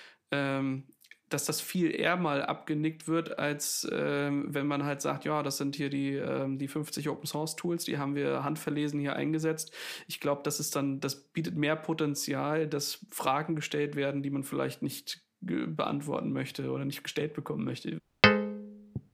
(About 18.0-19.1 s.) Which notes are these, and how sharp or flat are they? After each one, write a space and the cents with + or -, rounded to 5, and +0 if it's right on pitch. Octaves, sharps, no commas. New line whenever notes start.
G#3 +0 A4 +0 C5 -35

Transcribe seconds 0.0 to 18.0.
ähm, dass das viel eher mal abgenickt wird, als ähm, wenn man halt sagt, ja, das sind hier die, ähm, die 50 Open Source Tools, die haben wir handverlesen hier eingesetzt. Ich glaube, das ist dann, das bietet mehr Potenzial, dass Fragen gestellt werden, die man vielleicht nicht beantworten möchte oder nicht gestellt bekommen möchte.